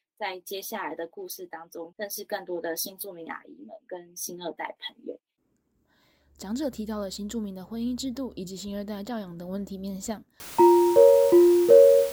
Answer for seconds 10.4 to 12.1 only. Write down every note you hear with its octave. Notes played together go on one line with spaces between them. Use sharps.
F4 A#5
A#4 C#5
F4
A#4 C#5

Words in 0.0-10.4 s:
在接下来的故事当中认识更多的新住民阿姨们跟新二代朋友。讲者提到了新著名的婚姻制度以及新二代教养等问题面向，